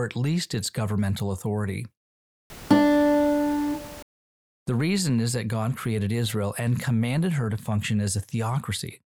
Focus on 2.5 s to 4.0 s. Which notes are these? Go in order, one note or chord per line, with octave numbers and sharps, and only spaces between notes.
D4